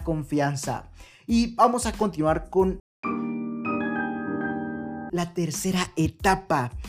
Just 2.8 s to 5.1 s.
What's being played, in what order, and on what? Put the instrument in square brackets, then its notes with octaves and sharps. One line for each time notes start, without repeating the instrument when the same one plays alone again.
[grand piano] D#3 G3 A#3 D4 D6 D7
D#3 G3 A#3 D4 D#6 D#7
G#5 G#6
G5 G6
D#3 G3 A#3 D4
G5 G6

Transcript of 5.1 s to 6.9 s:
la tercera etapa,